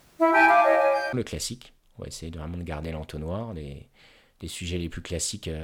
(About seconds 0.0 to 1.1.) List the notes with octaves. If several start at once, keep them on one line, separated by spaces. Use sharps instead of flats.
E4 E5
G4 G#5 A5
F5 D6
C#5 D#5
G#5
G6